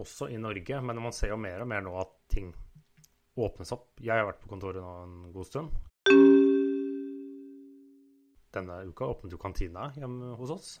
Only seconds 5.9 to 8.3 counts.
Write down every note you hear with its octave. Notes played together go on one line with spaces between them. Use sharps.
C#4 G4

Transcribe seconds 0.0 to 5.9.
også i Norge. Men man ser jo mer og mer nå at ting åpnes opp. Jeg har vært på kontoret nå en god stund.